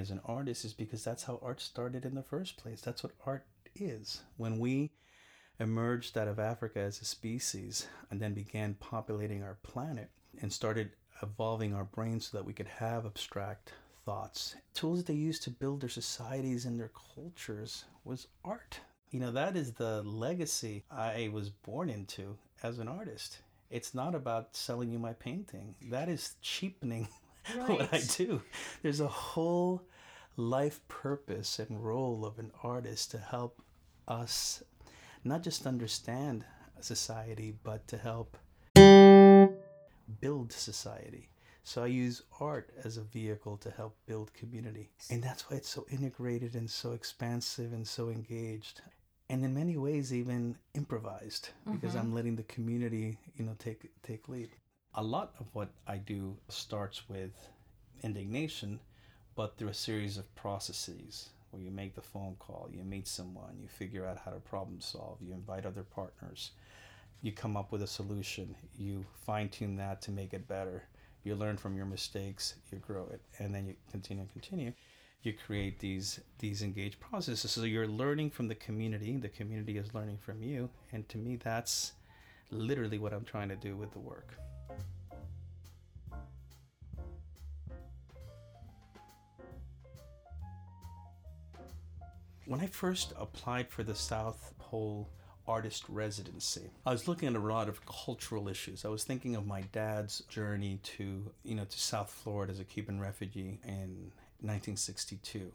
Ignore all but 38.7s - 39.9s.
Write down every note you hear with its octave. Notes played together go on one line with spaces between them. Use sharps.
G3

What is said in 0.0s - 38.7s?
as an artist is because that's how art started in the first place. That's what art is. When we emerged out of Africa as a species and then began populating our planet and started evolving our brains so that we could have abstract thoughts. Tools they used to build their societies and their cultures was art. You know, that is the legacy I was born into as an artist. It's not about selling you my painting. That is cheapening right. what I do. There's a whole life purpose and role of an artist to help us not just understand society, but to help